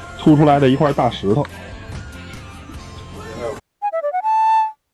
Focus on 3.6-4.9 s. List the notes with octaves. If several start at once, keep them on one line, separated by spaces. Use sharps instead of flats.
G#5
E5
D5
F#5
A5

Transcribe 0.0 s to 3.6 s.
凸出来的一块大石头。